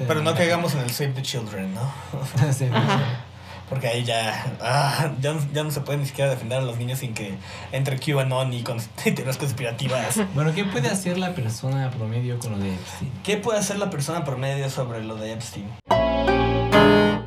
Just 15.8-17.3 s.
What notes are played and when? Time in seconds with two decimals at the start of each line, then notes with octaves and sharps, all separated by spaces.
15.91 A#1 C#4 E5 B5
16.27 G4
16.72 E2 G2 D3 G#3